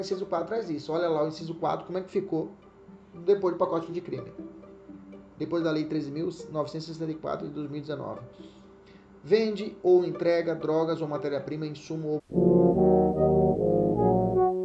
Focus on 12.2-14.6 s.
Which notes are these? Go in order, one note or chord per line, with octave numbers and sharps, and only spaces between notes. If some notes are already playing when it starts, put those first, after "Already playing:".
F#1 F#2 F3
D#2 D#3 F#3
D#2 D#3 F#3 D#5
G#1 G#2 F3
A#1 A#2 F#3 G#4
F#3 F#4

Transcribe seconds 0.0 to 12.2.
inciso 4, traz isso. Olha lá o inciso 4, como é que ficou depois do pacote de crime. Depois da Lei 13.964 de 2019. Vende ou entrega drogas ou matéria-prima, insumo ou